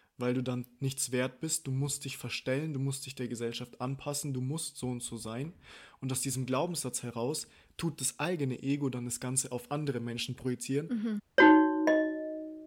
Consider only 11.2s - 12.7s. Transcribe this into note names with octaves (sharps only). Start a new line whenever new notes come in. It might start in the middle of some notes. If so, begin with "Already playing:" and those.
D#4 F#4 C#5
D#5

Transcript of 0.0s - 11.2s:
weil du dann nichts wert bist, du musst dich verstellen, du musst dich der Gesellschaft anpassen, du musst so und so sein. Und aus diesem Glaubenssatz heraus tut das eigene Ego dann das Ganze auf andere Menschen projizieren. Mhm.